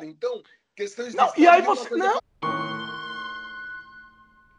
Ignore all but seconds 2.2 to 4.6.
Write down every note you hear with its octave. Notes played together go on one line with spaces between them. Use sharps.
A2 D#3 C6 C#6 F#6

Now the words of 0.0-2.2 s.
Então, questões de não, e aí você é não.